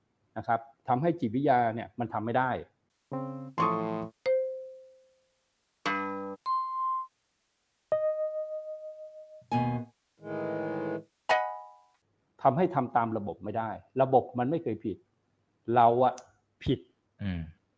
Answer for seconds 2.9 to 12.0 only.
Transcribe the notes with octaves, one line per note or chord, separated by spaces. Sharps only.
C#3 C4
A2 E3 F3 A4 C6 C#6 D#6
C5
G2
C6
D#5
D#2 B2 G#5
A2 D#3 E3 G#3
D#5 F#5 G#5 B5